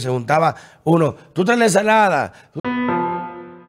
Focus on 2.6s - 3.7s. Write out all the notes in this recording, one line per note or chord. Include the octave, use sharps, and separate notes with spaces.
B3
F3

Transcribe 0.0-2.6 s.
se juntaba uno, tú traes la ensalada, tú